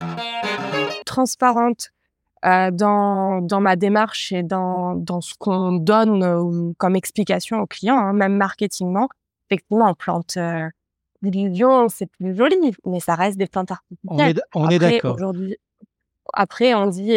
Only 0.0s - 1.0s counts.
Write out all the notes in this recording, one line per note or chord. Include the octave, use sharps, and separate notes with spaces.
E2
A#3
G3 G#3 B3
C3 G3
D3 G#4 C#5
A#4 D#5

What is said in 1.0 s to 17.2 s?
transparente dans, dans ma démarche et dans, dans ce qu'on donne comme explication aux clients, hein, même marketingement. Effectivement, on plante l'illusion, c'est plus joli, mais ça reste des plantes artificielles. On est, d'accord. Après, on dit